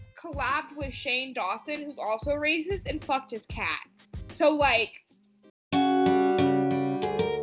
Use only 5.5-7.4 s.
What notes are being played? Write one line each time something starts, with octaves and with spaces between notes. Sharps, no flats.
C#3 F#4
G3
C#3
G3
D2 G#4
A#4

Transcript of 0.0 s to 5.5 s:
collabed with Shane Dawson, who's also racist, and fucked his cat. So like,